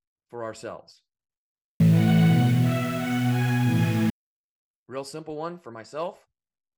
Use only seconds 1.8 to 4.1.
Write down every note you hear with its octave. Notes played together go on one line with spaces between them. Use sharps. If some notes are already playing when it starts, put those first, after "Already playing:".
Already playing: A2 E3
F#5
B2
E5
B2 F#5
G#5
A2 E3 G#5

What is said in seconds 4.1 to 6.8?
Real simple one for myself